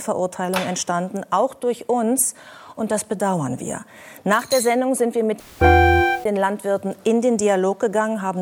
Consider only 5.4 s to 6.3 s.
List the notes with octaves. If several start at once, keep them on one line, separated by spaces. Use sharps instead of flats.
E2 F4 B4 F#5 G5